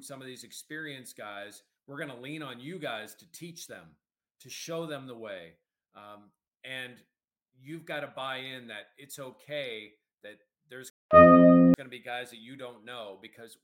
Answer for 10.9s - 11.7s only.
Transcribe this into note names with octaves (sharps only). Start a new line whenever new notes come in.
F2 D#5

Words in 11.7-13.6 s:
going to be guys that you don't know because